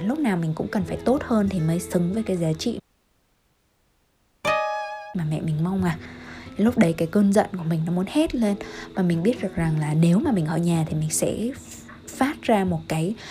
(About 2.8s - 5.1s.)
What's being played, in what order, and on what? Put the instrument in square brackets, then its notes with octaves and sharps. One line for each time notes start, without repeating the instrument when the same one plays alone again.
[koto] D5 D#5 [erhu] G#5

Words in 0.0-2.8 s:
Lúc nào mình cũng cần phải tốt hơn thì mới xứng với cái giá trị